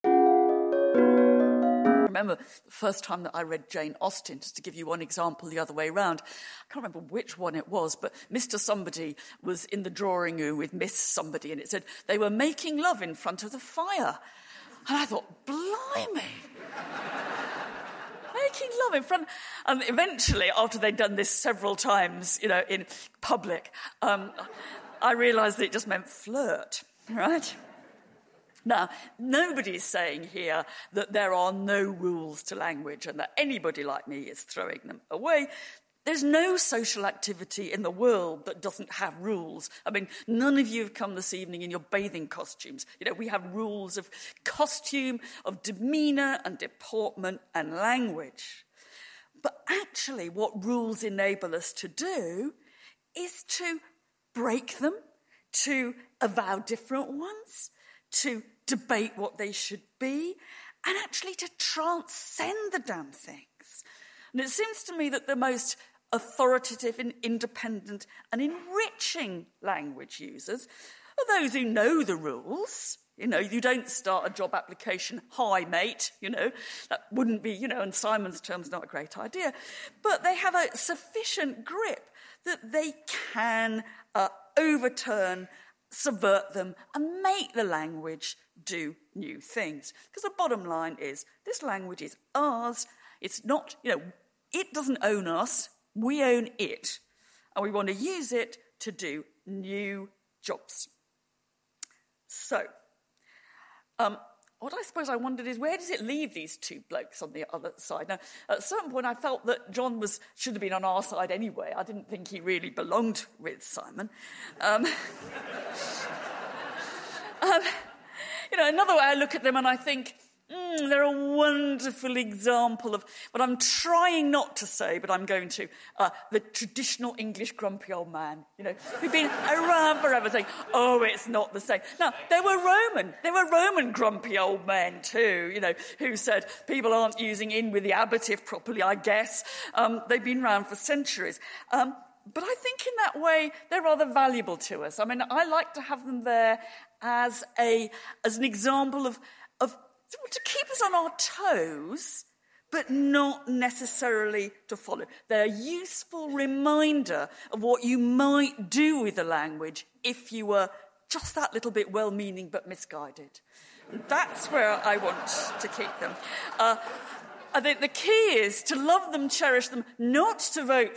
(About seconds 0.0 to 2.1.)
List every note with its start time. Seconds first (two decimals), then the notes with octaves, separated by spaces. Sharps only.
0.04 C#4 F4 G#4 F#5
0.26 F5
0.49 D#5
0.72 C#5
0.94 B3 D#4 F#4 B4
1.18 C#5
1.40 D#5
1.62 F5
1.85 A#3 C#4 G#4 F5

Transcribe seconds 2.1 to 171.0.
I remember the first time that I read Jane Austen, just to give you one example the other way around. I can't remember which one it was, but Mr. Somebody was in the drawing room with Miss Somebody, and it said they were making love in front of the fire. And I thought, blimey. making love in front. And eventually, after they'd done this several times, you know, in public, um, I realized that it just meant flirt, right? Now, nobody's saying here that there are no rules to language and that anybody like me is throwing them away. There's no social activity in the world that doesn't have rules. I mean, none of you have come this evening in your bathing costumes. You know, we have rules of costume, of demeanour and deportment and language. But actually, what rules enable us to do is to break them, to avow different ones, to debate what they should be, and actually to transcend the damn things. And it seems to me that the most authoritative and independent and enriching language users are those who know the rules. You know, you don't start a job application, hi mate, you know, that wouldn't be, you know, in Simon's terms, not a great idea. But they have a sufficient grip that they can uh, overturn, subvert them, and make the language do new things. Because the bottom line is this language is ours. It's not, you know, it doesn't own us, we own it. And we want to use it to do new jobs. So, um, what I suppose I wondered is where does it leave these two blokes on the other side? Now, at a certain point, I felt that John was should have been on our side anyway. I didn't think he really belonged with Simon. Um, um, you know, another way I look at them and I think, Mm, they're a wonderful example of what I'm trying not to say, but I'm going to. Uh, the traditional English grumpy old man, you know, who've been around forever saying, oh, it's not the same. Now, they were Roman. They were Roman grumpy old men too, you know, who said people aren't using in with the ablative properly, I guess. Um, they've been around for centuries. Um, but I think in that way, they're rather valuable to us. I mean, I like to have them there as a, as an example of to keep us on our toes, but not necessarily to follow. They're a useful reminder of what you might do with the language if you were just that little bit well meaning but misguided. That's where I want to keep them. Uh, I think the key is to love them, cherish them, not to vote